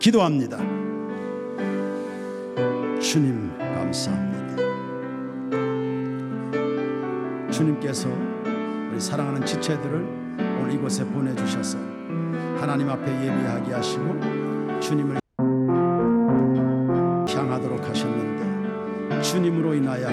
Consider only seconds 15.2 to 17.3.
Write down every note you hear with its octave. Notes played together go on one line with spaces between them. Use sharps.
C3
F3
A#3
C3
C3
F3